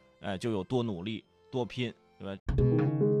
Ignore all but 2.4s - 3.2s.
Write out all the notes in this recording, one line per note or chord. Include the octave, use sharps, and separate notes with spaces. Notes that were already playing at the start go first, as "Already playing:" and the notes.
C#3
B2 G#3
D#3
C#3
D#3
G#3